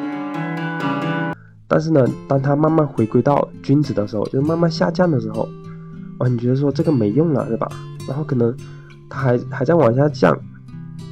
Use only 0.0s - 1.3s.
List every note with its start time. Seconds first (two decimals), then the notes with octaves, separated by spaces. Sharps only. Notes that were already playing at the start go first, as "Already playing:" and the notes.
Already playing: D3 C#4
0.12 G3
0.34 E3
0.57 E3
0.80 C#3 G3
1.02 E3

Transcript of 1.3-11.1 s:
但是呢，当它慢慢回归到均值的时候，就是慢慢下降的时候，啊，你觉得说这个没用了，是吧？然后可能它还还在往下降，